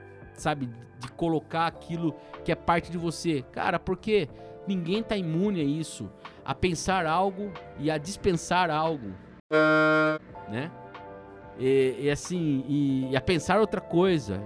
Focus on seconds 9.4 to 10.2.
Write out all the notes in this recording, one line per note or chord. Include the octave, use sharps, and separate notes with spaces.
D#3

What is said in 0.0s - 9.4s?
sabe, de colocar aquilo que é parte de você. Cara, porque ninguém tá imune a isso, a pensar algo e a dispensar algo,